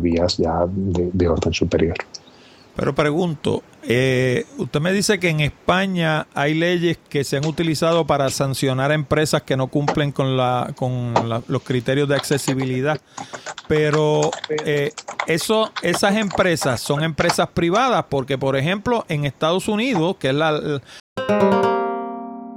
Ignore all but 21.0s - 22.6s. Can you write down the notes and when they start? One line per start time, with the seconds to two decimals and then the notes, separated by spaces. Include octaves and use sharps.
21.17 C4
21.29 G#3
21.40 G3
21.52 A#3
21.63 A#3